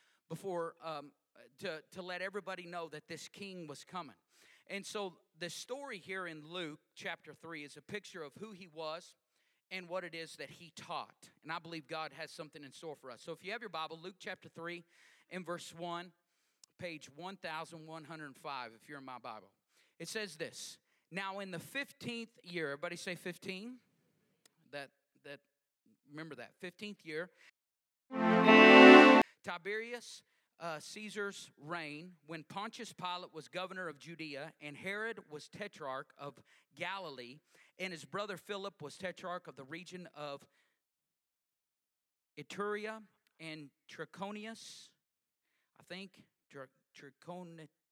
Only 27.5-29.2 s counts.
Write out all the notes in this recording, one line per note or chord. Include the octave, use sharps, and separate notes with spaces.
F3 A3 C4
A3 C4 D4 F#4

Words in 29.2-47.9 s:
Tiberius. Uh, Caesar's reign, when Pontius Pilate was governor of Judea, and Herod was tetrarch of Galilee, and his brother Philip was tetrarch of the region of Iturea and Trachonius, I think, Trachon,